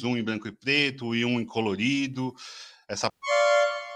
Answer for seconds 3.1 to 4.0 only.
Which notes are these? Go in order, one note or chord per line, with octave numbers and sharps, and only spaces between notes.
D5 F5 C6 C#6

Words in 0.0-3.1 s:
um em branco e preto e um em colorido. Essa